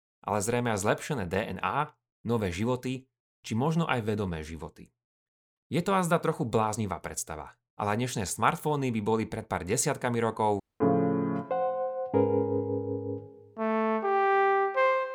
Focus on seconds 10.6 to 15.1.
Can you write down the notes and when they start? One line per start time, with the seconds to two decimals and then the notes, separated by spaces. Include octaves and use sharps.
10.80 A2 C#3 F3
11.51 C5 F#5
12.13 G#2 C#4 G#4 A#4 B4
13.59 A3
14.04 G4
14.76 C5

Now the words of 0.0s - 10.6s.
ale zrejme aj zlepšené DNA, nové životy, či možno aj vedomé životy. Je to azda trochu bláznivá predstava, ale dnešné smartfóny by boli pred pár desiatkami rokov,